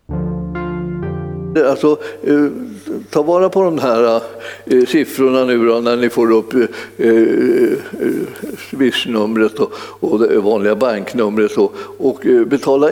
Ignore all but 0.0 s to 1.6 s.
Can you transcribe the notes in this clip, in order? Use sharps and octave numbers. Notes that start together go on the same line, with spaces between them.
D2 D3 F3
F4
F2 D3 F3 G4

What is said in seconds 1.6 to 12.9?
er, alltså, eh, ta vara på de här eh, siffrorna nu då, när ni får upp eh, eh Swish-numret och, och det vanliga banknumret och, och eh, betala